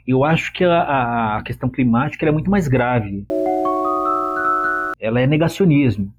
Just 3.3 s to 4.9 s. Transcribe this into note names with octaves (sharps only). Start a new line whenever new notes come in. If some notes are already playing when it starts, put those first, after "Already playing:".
Already playing: D#4 F#4 C#5 E5
F#5
C#6
D#6
E6
F#6
E6
F#6